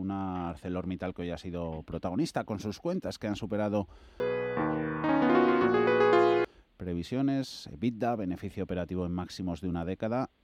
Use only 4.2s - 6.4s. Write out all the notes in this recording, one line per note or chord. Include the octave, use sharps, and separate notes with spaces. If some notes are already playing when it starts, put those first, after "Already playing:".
Already playing: B1 B2 G#4 B4
D#2 D#3
D#4
C#4
B3
F4
F#4
F4
A#1 A#2 F#4
G#4
B4
G#4
F4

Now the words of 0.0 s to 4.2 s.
Una ArcelorMittal que hoy ha sido protagonista con sus cuentas que han superado